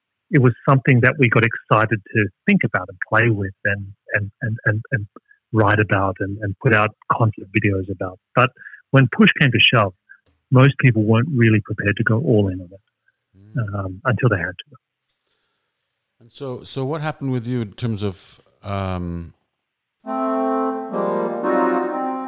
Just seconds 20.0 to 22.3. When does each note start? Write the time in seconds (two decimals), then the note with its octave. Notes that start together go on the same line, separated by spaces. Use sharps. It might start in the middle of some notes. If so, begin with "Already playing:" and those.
20.06 A3 C4
20.92 F3 G3 G#3 A#3
21.43 F#3 G3 C4 D#4 F4 F#4
21.91 C4